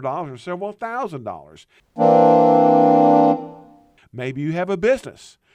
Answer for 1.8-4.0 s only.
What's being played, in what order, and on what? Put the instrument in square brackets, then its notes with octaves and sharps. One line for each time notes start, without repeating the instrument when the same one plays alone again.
[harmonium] E3 A#3 C4 D4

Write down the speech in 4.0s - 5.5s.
Maybe you have a business